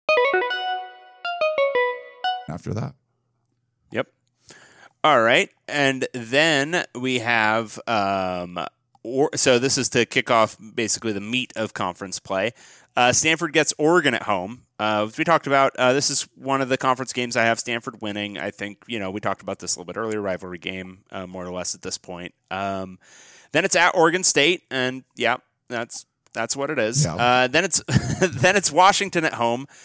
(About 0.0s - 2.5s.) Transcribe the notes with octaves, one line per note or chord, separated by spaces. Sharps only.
D#5
B4
C#5
F#4
B4
F#5
F5
D#5
C#5
B4
F#5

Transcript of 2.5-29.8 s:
after that. Yep. All right, and then we have um, or, so this is to kick off basically the meat of conference play. Uh, Stanford gets Oregon at home. Uh, we talked about, uh, this is one of the conference games I have Stanford winning. I think you know we talked about this a little bit earlier, rivalry game, uh, more or less at this point. Um, then it's at Oregon State, and yeah, that's that's what it is. Yeah. Uh, then it's then it's Washington at home.